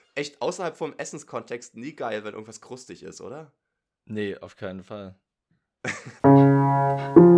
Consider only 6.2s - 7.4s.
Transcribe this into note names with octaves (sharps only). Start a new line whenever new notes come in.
C#3
F3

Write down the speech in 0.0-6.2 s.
echt außerhalb vom Essenskontext nie geil, wenn irgendwas krustig ist, oder? Nee, auf keinen Fall.